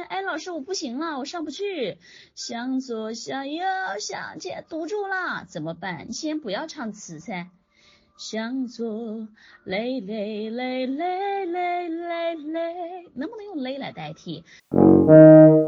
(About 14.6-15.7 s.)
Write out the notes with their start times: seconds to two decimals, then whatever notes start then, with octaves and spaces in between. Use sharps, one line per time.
14.72 F#1
15.07 D#3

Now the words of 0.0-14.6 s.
哎，老师，我不行了，我上不去。向左，向右，向前，堵住了，怎么办？先不要唱词噻。向左，嘞嘞嘞嘞嘞嘞嘞，能不能用嘞来代替？